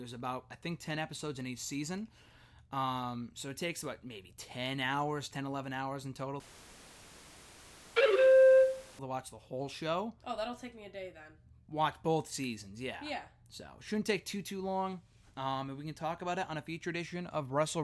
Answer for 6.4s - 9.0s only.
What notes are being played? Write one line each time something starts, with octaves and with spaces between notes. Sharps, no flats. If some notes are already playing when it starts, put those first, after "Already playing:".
A#4
C#5
A4
G4
C5